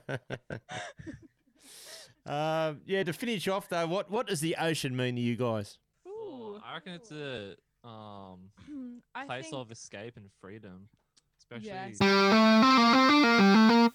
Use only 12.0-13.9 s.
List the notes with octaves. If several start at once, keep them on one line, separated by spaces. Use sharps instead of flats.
G3
A3
C4
A#3
C4
D4
A#3
G3
A3
A#3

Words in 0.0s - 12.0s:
uh, yeah. To finish off though, what what does the ocean mean to you guys? Ooh. I reckon it's a um I place think of escape and freedom. Especially Yes.